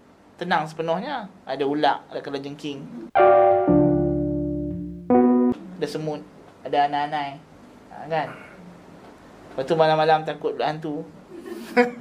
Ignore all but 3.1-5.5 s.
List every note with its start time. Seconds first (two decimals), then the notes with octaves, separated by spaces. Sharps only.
3.15 F#4 D5 F5 G5
3.68 C#2 F3 D4
5.10 B3 F#4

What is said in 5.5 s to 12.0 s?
ada semut, ada anai-anai kan Lepas tu malam-malam takut pula hantu